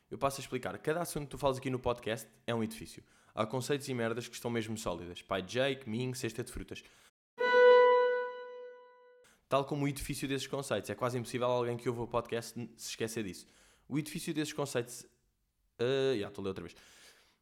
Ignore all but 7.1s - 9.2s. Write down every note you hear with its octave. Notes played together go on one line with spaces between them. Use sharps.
B4